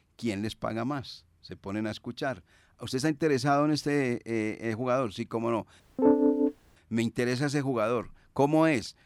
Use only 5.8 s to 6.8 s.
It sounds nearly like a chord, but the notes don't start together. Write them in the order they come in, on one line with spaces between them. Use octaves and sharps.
C4 A4 D4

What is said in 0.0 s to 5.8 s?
quién les paga más. Se ponen a escuchar. ¿Usted está interesado en este eh, eh, jugador? Sí, cómo no.